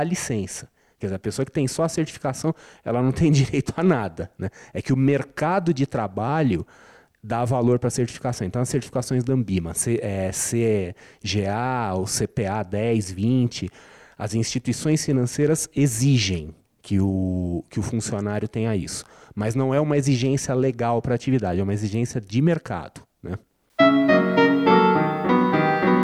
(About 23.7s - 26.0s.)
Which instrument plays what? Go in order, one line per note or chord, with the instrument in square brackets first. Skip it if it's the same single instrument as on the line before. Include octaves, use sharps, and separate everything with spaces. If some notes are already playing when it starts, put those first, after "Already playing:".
[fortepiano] C#3 [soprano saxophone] E5
[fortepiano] F#3 A#3 [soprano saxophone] D#5
[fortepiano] C#3 [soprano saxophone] A#4
[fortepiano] F#3 A#3 [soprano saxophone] A4
[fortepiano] D#3
F#3 B3
[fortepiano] D#3 [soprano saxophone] G4
[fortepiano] F#3 B3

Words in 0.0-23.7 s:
licença. Quer dizer, a pessoa que tem só a certificação, ela não tem direito a nada. Né? É que o mercado de trabalho dá valor para a certificação. Então, as certificações da Ambima, C, é, CGA ou CPA 10, 20, as instituições financeiras exigem que o, que o funcionário tenha isso. Mas não é uma exigência legal para a atividade, é uma exigência de mercado.